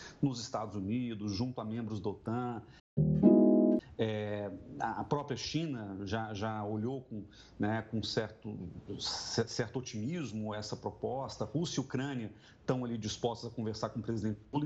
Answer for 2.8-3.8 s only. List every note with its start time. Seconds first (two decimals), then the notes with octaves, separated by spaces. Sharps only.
2.97 D#1
3.22 G#3 B3 D#4 E4 F#4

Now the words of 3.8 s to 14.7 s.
é, a própria China já, já olhou com, né, com certo, certo otimismo essa proposta. Rússia e Ucrânia estão ali dispostas a conversar com o presidente Lula.